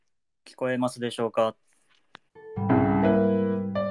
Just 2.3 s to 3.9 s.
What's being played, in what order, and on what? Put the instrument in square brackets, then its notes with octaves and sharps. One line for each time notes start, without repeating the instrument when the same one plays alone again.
[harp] A4
G#2 C3 G3
[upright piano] C2 C#3 E4
A#3 E4 B4
D5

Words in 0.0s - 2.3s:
聞こえますでしょうか？